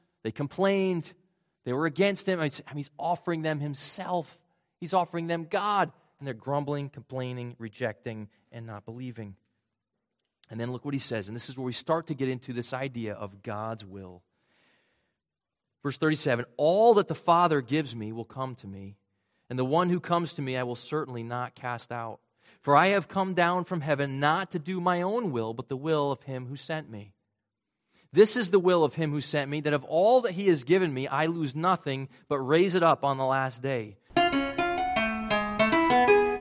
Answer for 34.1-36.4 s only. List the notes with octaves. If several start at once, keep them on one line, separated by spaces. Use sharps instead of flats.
F4
C#4
F4
F#5
A3
G#3
A3
E4
B3
G#4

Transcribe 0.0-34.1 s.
they complained, they were against him. I mean, he's offering them himself, he's offering them God. And they're grumbling, complaining, rejecting, and not believing. And then look what he says. And this is where we start to get into this idea of God's will. Verse 37 All that the Father gives me will come to me, and the one who comes to me I will certainly not cast out. For I have come down from heaven not to do my own will, but the will of him who sent me. This is the will of him who sent me, that of all that he has given me, I lose nothing, but raise it up on the last day.